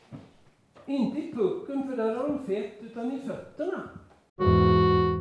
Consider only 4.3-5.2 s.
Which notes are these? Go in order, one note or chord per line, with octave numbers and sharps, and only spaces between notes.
E2 G#2 F#4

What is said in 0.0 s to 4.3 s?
Inte i pucken, för där har de fett, utan i fötterna.